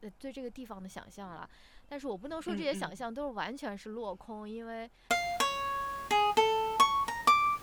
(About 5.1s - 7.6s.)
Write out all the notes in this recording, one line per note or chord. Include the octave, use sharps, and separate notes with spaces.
F5
C#5
G#4
A4
C#6
A#5
D6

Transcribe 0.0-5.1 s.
对这个地方的想象了。但是我不能说这些想象都是完全是落空，因为